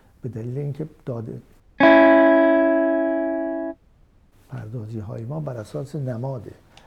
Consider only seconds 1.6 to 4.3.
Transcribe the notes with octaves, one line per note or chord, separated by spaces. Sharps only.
C#4 E4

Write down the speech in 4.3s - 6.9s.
پردازی های ما بر اساس نماده.